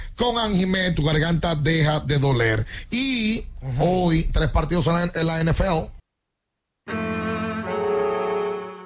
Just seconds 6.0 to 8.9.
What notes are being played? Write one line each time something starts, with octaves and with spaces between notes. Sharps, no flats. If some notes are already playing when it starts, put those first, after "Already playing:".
F2 G#2 A3
E2 A2 F#3 G#4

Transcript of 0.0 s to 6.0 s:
Con Anjimed tu garganta deja de doler. Y hoy tres partidos en la, NFL.